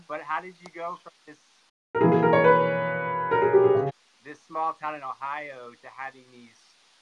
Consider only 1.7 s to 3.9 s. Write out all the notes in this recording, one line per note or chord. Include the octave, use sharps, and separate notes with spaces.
A#4
E3 A#3 E4 G#4
G#4
A#4
C#5
B4
A#4
G#4
G4
G#4
C#3